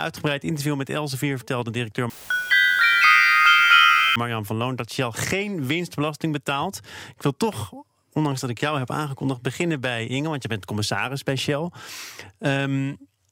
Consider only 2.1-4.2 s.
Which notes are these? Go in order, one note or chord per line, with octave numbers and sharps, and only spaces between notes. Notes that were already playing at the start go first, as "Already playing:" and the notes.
F#6
G6 G#6 B6 G7
F6 A#6 D7
D#6 C7 C#7 D#7 E7
F6 E7 G7
E6 F6 D#7 F#7 G7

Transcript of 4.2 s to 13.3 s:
Marjan van Loon dat Shell geen winstbelasting betaalt. Ik wil toch ondanks dat ik jou heb aangekondigd, beginnen bij Inge, want je bent commissaris bij Shell. Um,